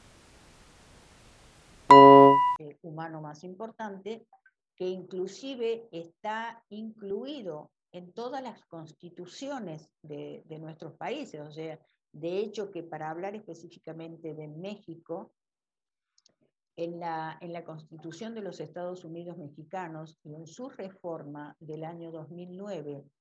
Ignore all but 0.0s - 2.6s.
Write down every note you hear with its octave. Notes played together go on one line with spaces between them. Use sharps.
C#3 B5